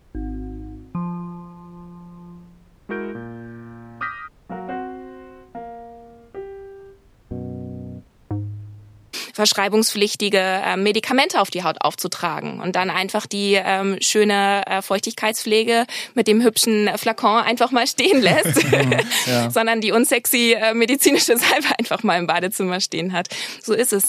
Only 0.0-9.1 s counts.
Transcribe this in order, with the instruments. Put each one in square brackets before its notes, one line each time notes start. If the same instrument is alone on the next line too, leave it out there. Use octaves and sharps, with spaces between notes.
[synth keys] G#1
F3
[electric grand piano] G#3 E4 F#4 A#4 G6 D7
A#2
D6 D#6 F6 G6 A#6 B6
[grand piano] F#3 A#3 F#4 A#4
C4 F#4 C5
A#3
G4
[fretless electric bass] F#2 B2
[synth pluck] G#2